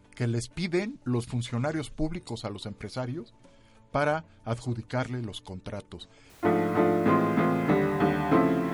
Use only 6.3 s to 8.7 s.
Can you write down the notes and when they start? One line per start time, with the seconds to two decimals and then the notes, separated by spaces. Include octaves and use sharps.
6.43 G#2 F3 A3 D4 F4
6.74 G#2 F3 A3 D4 F4
7.06 A2 E3 G#3 C4 F4
7.37 A2 E3 G#3 C4 F4
7.68 D#2 D3 G3
8.00 D#2 D3 G3
8.31 C#3 F3 A3 C4 E4